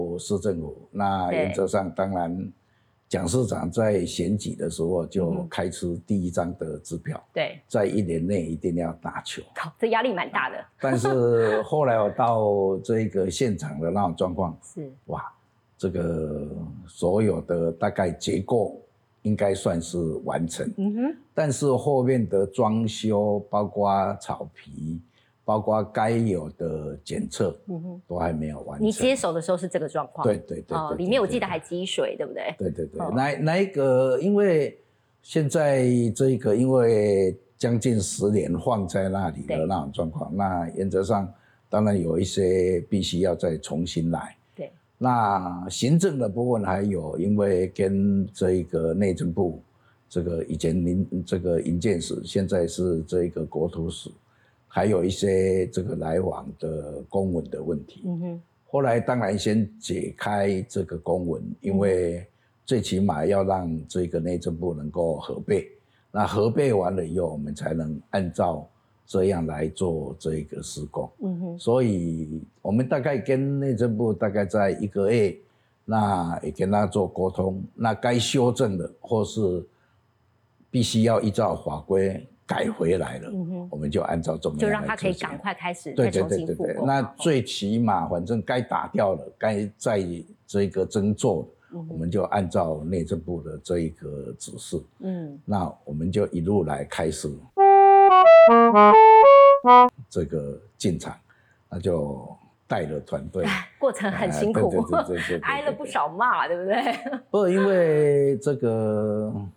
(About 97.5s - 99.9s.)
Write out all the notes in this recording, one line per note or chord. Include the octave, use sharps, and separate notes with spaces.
G4
F#4
E5
A#3
G#3
A4
C#5
B3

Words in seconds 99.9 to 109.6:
这个进场。那就带了团队，过程很辛苦，挨了不少骂，对不对？不，因为这个